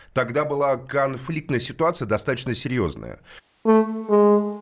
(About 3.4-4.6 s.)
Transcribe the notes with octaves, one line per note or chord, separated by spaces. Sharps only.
A3
G#3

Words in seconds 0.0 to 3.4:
Тогда была конфликтная ситуация достаточно серьезная.